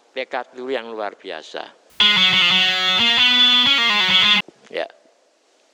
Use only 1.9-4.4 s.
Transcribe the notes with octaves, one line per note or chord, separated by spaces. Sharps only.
G#3
F#3
F#3
F3
F#3
A#3
B3
C#4
A#3
G#3
F#3
F#3
G#3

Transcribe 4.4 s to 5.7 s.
Ya.